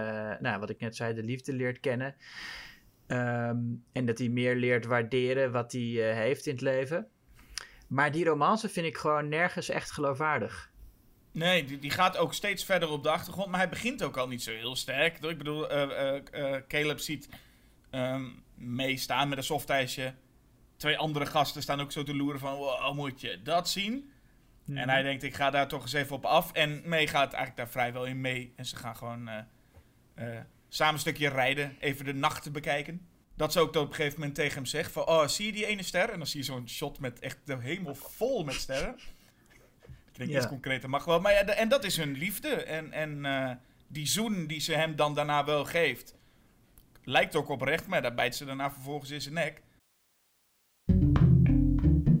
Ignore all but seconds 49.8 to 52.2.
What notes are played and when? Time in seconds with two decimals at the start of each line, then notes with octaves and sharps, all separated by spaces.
50.89 G1 F2 F#3
51.01 D#1 C#3 D4
51.20 D#2 C3 E3 F3
51.48 F1 C4 D4
51.83 D2 D3 E3
52.06 D3 E3 F3 A#3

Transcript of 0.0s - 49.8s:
nou, wat ik net zei, de liefde leert kennen. Ehm, en dat hij meer leert waarderen wat hij eh, heeft in het leven. Maar die romance vind ik gewoon nergens echt geloofwaardig. Nee, die, die gaat ook steeds verder op de achtergrond. Maar hij begint ook al niet zo heel sterk. Ik bedoel, eh, Caleb ziet ehm mee staan met een softijsje. Twee andere gasten staan ook zo te loeren van... Wow, moet je dat zien? En hij denkt, ik ga daar toch eens even op af. En mee gaat eigenlijk daar vrijwel in mee. En ze gaan gewoon samen een stukje rijden. Even de nachten bekijken. Dat ze ook dan op een gegeven moment tegen hem zegt van... Oh, zie je die ene ster? En dan zie je zo'n shot met echt de hemel vol met sterren. Ik denk Ja. iets concreter mag wel. Maar ja, de- en dat is hun liefde. En, en eh, die zoen die ze hem dan daarna wel geeft... Lijkt ook oprecht, maar daar bijt ze daarna vervolgens in zijn nek.